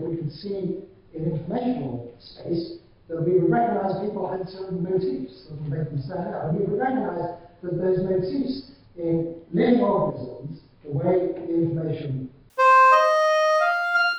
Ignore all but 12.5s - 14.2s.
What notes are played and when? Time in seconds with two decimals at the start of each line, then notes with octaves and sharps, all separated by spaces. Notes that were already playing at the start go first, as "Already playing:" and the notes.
12.58 C5
12.92 D#5
13.60 F5
13.95 F6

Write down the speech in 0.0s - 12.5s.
if we could see in informational space that we would recognize people had certain motifs that would make them stand out. And we would recognize that those motifs in living organisms, the way the information